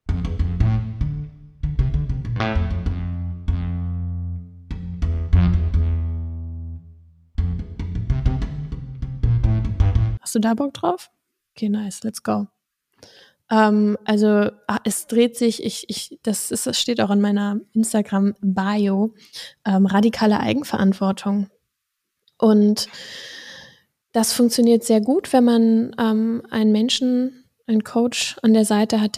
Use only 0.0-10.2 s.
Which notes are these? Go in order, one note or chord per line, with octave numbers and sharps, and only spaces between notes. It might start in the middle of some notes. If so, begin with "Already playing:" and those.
F2
E2
F2
A2
D3
D3
C3
D3
C3
A#2
G2
A2
F2
F2
F2
F2
F2
E2
F2
E2
E2
F2
E2
F2
A2
C3
C3
D3
C3
C3
A#2
A2
G2
G2
A2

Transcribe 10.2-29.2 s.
Hast du da Bock drauf? Okay, nice, let's go. Ähm, also ah, es dreht sich, ich, ich, das, ist, das steht auch in meiner Instagram-Bio, ähm, radikale Eigenverantwortung. Und das funktioniert sehr gut, wenn man ähm, einen Menschen, einen Coach an der Seite hat,